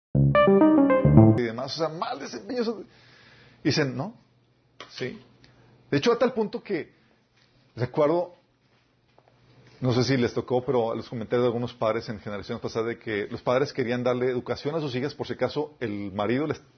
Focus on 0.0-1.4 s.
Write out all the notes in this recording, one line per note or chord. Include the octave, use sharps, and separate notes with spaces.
C#2
D5
G3
D#4
C#4
C5
D2
A2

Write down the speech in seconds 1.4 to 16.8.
y demás, o sea, mal desempeño. Dicen, no, sí. De hecho, a tal punto que recuerdo, no sé si les tocó, pero los comentarios de algunos padres en generaciones pasadas de que los padres querían darle educación a sus hijas por si acaso el marido les,